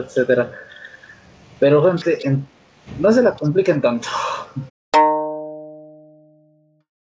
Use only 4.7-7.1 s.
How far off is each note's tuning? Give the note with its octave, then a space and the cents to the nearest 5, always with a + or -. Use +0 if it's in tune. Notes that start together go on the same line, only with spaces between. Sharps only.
D#3 -25